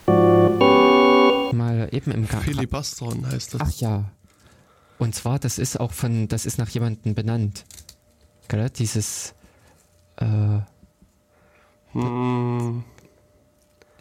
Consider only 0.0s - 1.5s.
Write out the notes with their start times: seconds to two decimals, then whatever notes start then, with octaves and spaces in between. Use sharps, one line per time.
0.08 G#2 F3 F#4 D5
0.61 B3 C#4 G4 B4 C#6 F6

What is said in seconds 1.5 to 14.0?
mal eben im Garten. Filibastron heißt das. Ach ja. Und zwar, das ist auch von, das ist nach jemandem benannt. Gell? Dieses äh, hm,